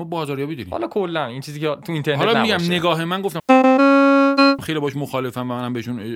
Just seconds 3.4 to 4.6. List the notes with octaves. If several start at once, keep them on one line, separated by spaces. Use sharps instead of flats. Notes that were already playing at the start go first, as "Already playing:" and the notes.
C4
C4
C#4
C#4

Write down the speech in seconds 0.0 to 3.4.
ما بازاریابی داریم حالا کلا این چیزی که تو اینترنت حالا میگم نگاه من گفتم